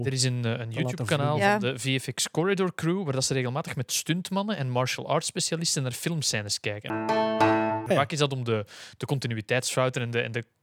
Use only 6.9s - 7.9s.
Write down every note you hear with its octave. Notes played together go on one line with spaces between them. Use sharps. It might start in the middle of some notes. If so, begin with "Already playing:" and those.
Already playing: A2
A3
A2